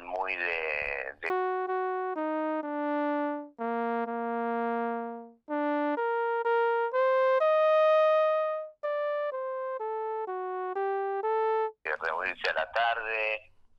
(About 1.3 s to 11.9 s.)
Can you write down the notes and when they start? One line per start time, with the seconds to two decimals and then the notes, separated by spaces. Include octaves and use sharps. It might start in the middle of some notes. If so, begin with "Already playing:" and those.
Already playing: F#4
1.68 F#4
2.16 D#4
2.63 D4
3.59 A#3
4.07 A#3
5.49 D4
5.97 A#4
6.45 A#4
6.93 C5
7.41 D#5
8.84 D5
9.32 C5
9.80 A4
10.27 F#4
10.75 G4
11.23 A4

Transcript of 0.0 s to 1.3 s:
muy de,